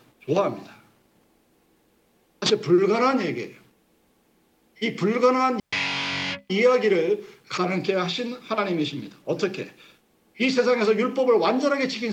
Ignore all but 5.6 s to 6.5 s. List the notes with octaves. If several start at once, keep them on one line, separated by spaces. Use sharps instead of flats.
F#2 C#3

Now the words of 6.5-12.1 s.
이야기를 가능케 하신 하나님이십니다. 어떻게? 이 세상에서 율법을 완전하게 지킨